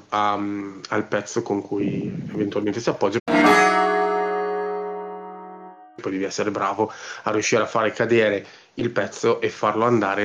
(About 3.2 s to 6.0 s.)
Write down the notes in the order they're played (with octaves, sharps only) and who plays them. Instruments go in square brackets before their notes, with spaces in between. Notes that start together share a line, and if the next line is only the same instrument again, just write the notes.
[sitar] G2 F3 [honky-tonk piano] A#3 E4
[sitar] F#3 E4 G#4 [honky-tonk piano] D#4 F#5 D6